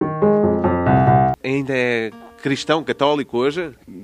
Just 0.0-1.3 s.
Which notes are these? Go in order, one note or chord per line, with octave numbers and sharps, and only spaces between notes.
D#3
G#3
F2
F2
C2
C2